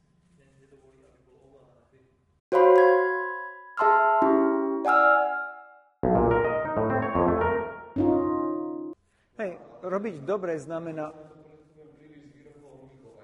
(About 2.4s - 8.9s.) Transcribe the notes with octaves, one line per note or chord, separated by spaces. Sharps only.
F#4 C5 C#5 F5 B5 C6
B5 G#6
G#4 E5 A5 C6 E6 F6
C#4 E4 G4
D5 F#5 G#5 E6 F6
B1
A#2
A#4
D#5
D#4
A2
C4
C#5
F2
A3
A#4
C#4 D#4 F4